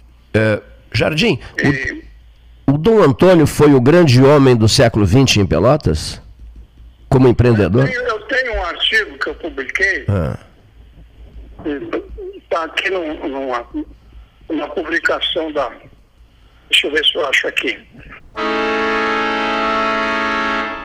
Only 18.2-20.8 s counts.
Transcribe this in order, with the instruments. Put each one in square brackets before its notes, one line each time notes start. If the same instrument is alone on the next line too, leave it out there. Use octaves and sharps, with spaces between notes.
[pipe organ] A3 C#4 D#4 E4 G#4 A4